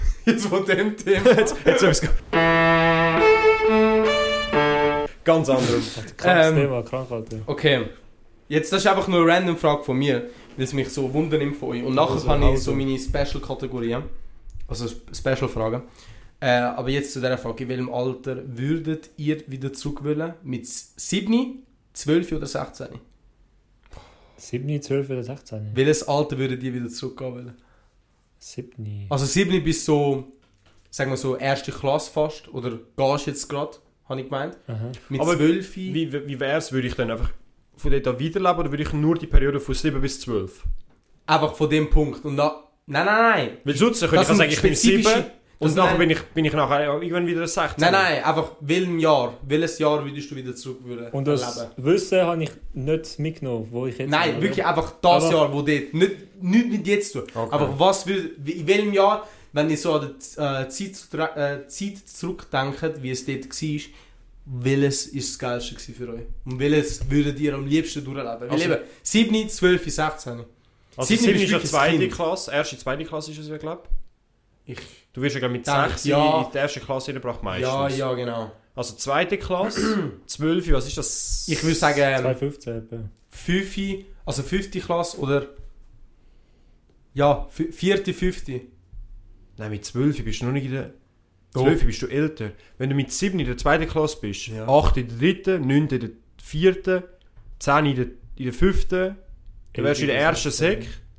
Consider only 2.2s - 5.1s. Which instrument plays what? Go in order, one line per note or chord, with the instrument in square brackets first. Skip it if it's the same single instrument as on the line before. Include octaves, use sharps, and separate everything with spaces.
[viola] E3
A4
A3
D5
D3